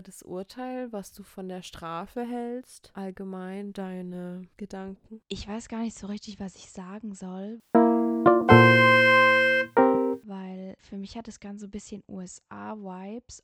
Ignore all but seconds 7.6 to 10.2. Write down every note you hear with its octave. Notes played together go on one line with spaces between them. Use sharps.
A#3 E4
F4 D5
A#2 A4 C5 F#5 C6
C4 G4 A#4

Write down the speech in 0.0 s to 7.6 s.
das Urteil, was du von der Strafe hältst, allgemein deine Gedanken. Ich weiß gar nicht so richtig, was ich sagen soll,